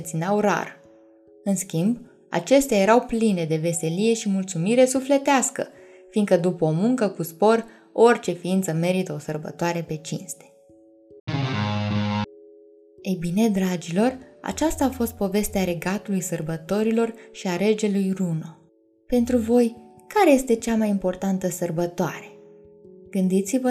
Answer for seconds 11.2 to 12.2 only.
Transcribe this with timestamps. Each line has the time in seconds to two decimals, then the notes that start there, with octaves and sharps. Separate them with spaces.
11.28 D#3
11.34 C#3
11.42 C3
11.53 G#2
11.90 G#2